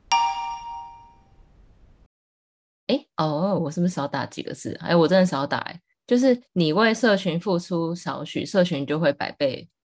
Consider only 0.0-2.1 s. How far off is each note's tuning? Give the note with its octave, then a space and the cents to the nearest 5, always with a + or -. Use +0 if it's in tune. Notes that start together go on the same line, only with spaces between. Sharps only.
G5 +0 A#5 +5 D6 +0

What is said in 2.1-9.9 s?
：“哎，哦，我是不是少打几个字？哎，我真的少打哎，就是你为社群付出少许，社群就会百倍